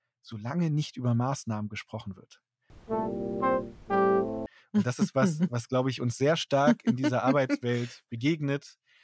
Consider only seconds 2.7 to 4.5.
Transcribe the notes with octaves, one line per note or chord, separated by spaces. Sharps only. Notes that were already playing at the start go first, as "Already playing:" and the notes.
C2 A#2 G3 A3 A4
C4 C5
A2 G3 A3 C4 G4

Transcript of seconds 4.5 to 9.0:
Und das ist was, was glaube ich uns sehr stark in dieser Arbeitswelt begegnet,